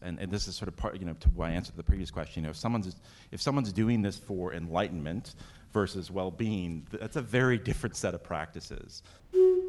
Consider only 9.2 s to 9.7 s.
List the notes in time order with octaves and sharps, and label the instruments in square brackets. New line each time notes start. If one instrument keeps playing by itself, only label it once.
[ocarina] F#4